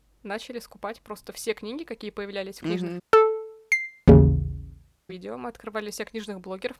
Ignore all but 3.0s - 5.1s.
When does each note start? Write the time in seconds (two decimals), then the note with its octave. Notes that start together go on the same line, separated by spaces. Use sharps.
3.13 A4
3.72 C7
4.08 A1 D#2 C#3